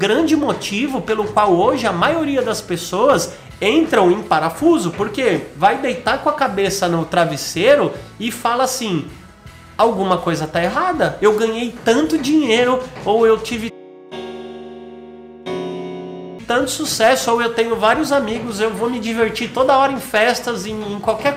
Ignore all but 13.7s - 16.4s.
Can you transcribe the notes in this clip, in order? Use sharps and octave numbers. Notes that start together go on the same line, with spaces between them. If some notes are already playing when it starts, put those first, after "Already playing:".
Already playing: D#3 F#3 C#4
D#2 D#3 F#3 A#3
F2 C#3 F#3 B3 F#4